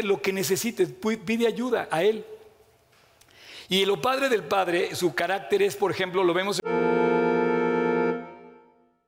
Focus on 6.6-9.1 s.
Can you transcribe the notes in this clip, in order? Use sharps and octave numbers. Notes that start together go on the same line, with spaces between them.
E2 F3 A4 A#4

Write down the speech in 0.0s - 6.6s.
lo que necesites. Pide ayuda a Él. Y lo padre del padre, su carácter es, por ejemplo, lo vemos